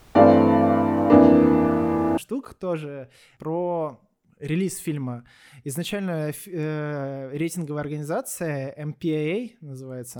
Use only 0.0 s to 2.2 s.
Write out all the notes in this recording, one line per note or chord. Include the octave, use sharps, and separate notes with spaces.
G2 E3 A3 C4 D5 F5
F2 E3 A#3 D4